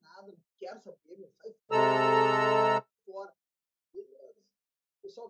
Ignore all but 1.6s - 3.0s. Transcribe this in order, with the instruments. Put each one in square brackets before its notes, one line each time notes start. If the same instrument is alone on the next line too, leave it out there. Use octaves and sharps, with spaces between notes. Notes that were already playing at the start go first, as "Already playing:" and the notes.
[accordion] C3 G#3 A4 A#5 E6